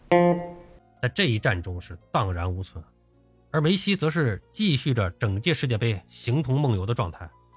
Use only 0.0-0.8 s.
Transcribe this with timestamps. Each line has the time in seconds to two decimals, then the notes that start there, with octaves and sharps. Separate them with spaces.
0.12 F3